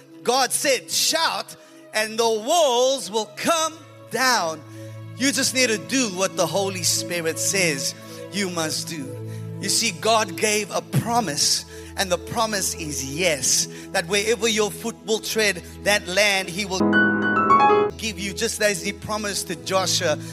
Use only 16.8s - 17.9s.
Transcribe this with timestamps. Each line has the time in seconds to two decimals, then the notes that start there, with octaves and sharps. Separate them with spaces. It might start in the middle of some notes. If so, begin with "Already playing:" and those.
Already playing: G#2 E3 G#3 B3 E4
16.93 F#6
17.22 F#6
17.36 E6
17.50 C#6
17.60 G#5
17.69 G#4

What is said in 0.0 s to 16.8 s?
God said, shout, and the walls will come down. You just need to do what the Holy Spirit says you must do. You see, God gave a promise and the promise is yes, that wherever your foot will tread, that land he will